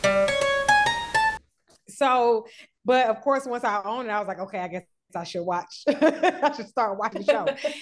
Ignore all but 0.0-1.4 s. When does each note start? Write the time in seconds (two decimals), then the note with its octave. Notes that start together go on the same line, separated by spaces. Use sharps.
0.04 G3
0.28 C#5
0.41 C#5
0.69 G#5
0.86 A#5
1.15 A5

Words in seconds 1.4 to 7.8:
So, but of course, once I own it, I was like, okay, I guess I should watch. I should start watching the show.